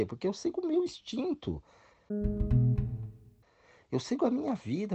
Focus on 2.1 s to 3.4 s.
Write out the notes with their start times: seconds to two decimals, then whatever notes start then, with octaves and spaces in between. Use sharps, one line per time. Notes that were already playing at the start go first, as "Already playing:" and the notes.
Already playing: G#3
2.24 A2
2.40 A2
2.51 B2
2.78 A2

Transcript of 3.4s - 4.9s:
Eu sigo a minha vida.